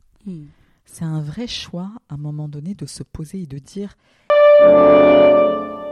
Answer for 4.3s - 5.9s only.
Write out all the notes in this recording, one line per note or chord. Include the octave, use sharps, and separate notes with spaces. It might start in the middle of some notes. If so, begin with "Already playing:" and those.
Already playing: D5
F2 C#3 F#3 A3 D4 D5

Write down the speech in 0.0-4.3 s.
Hmm. C'est un vrai choix à un moment donné de se poser et de dire,